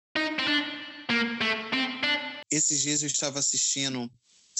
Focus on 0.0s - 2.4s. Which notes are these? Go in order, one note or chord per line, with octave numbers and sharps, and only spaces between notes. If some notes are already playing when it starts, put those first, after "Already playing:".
D#4
C4
D4
A#3
A3
C4
D4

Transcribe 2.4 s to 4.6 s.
esses dias eu estava assistindo